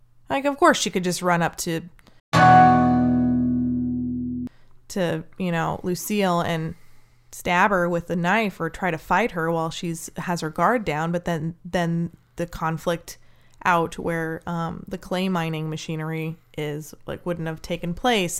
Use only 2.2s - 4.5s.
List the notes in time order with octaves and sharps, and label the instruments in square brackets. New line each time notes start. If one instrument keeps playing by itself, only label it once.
[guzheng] E2 B2 D#4 C#5 D5 F#5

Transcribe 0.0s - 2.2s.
Like, of course, she could just run up to